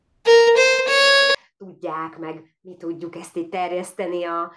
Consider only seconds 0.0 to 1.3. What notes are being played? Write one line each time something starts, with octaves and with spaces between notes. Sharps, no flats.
A#4
C5
C#5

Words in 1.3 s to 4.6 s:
tudják, meg mi tudjuk ezt itt terjeszteni a,